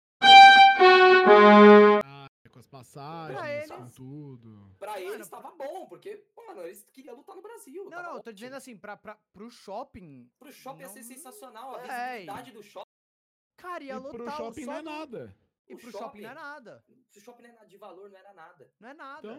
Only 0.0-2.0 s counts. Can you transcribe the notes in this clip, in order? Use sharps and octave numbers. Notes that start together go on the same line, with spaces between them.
G5
F#4
G#3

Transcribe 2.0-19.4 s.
Ah, com as passagens, Pra com eles- tudo. Pra Mano, eles tava bom, porque, mano, eles queriam lutar no Brasil. Não, não, eu tô dizendo assim, pra, pra, pro shopping. Pro shopping ia ser Não- sensacional. A É, visibilidade do shopping. Cara, ia E lotar pro o shopping não é só nada. E O pro shopping não é shopping- nada. Se o shopping não é nada de valor, não era nada. Não é nada.